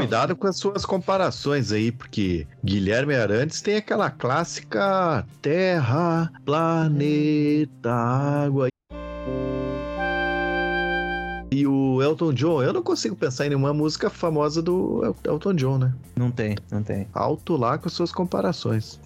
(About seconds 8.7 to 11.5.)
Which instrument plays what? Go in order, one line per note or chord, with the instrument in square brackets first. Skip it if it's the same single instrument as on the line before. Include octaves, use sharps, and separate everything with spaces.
[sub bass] A#1 [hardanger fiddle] D4 C5
[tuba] C3
[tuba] F3 [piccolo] G5